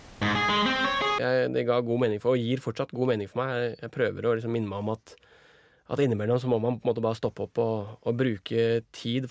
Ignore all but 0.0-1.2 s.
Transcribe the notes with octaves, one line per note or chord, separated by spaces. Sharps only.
G#2
G#4
G#3
C4
C#5
G#4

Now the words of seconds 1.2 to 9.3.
Det ga god mening for, og gir fortsatt god mening for meg. Jeg, jeg prøver å liksom minne meg om at, at innimellom så må man på en måte bare stoppe opp og, og bruke tid